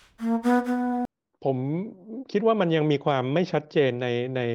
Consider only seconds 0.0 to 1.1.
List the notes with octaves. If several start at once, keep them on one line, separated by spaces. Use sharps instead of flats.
A#3
B3
B3